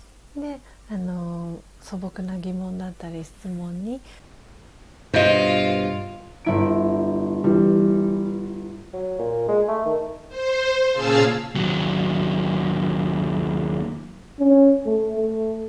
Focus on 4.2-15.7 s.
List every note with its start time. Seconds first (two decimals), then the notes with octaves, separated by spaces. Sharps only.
5.14 G2 B2 F4 C5 D#5
6.45 G1 E4 D7
7.44 E3 G3
8.93 F#3
9.19 A#2
9.48 G#3
9.68 A3
9.85 D#3
10.28 C5
10.92 A#2 C#3 G#4 F5 A5 E6
11.55 D#2 F#3
14.39 C#4
14.86 A3
15.16 A3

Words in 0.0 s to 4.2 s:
であの素朴な疑問だったり質問に、